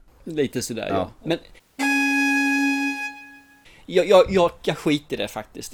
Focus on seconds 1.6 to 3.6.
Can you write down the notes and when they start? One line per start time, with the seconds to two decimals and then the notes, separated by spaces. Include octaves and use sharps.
1.80 C#4 G#5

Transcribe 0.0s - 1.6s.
Lite sådär ja. Ja. Men